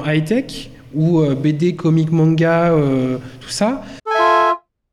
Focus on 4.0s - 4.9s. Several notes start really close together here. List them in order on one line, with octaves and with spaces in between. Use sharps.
A4 G#5 E5 F4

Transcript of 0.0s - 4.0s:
high tech ou euh, BD comics manga euh, tout ça